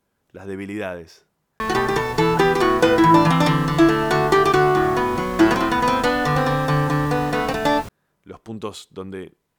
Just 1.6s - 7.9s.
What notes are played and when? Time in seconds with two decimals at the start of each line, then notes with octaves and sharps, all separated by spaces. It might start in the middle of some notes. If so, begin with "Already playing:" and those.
Already playing: A3
1.69 F#4
1.75 B2 G4
1.88 G4
1.96 B2 A4
2.18 E3 A4
2.39 B3 G4
2.55 G4
2.60 A2 F#4
2.82 A2 B4
2.98 E4
3.04 E3
3.14 D4
3.25 E3
3.30 C4
3.40 D4
3.46 D3 C4
3.68 D3
3.78 E4
3.89 A3
4.11 D3 F#4
4.32 A3 G4
4.45 G4
4.53 D3 F#4
4.75 A2
4.97 B3
5.18 F#3
5.39 A2 E4
5.51 B3
5.56 A2 C4
5.71 B3
5.82 B3
5.88 C4
6.03 B3 D4
6.25 D3
6.36 C4
6.46 D3
6.68 D3
6.90 D3
7.11 B3
7.33 A3 B3
7.48 C4
7.54 A3
7.65 D4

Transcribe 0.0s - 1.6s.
las debilidades,